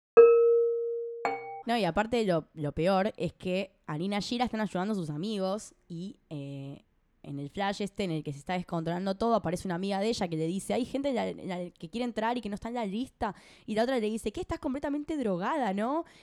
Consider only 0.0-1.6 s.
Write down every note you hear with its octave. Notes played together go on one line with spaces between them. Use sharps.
A#4
G5